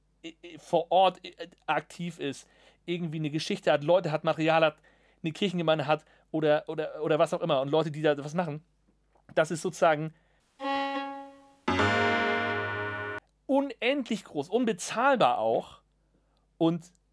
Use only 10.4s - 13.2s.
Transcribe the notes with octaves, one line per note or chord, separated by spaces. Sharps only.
C#4
F#2
G#2 A#3